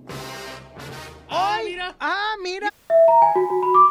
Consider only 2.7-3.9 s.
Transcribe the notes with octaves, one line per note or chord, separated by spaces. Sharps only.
E5
A#5
G#5
F#4
F#4
B5
D6